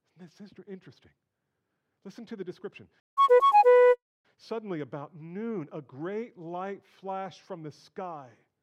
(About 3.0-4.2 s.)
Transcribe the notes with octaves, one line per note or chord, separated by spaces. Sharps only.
C#6
B4
C#6
G#5
B4